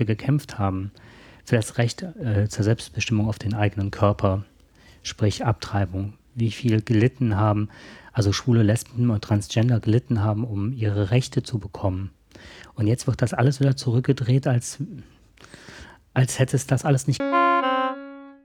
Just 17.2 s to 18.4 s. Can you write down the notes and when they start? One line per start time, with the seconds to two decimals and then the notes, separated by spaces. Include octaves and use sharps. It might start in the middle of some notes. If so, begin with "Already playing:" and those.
Already playing: C#4
17.32 F4
17.62 C4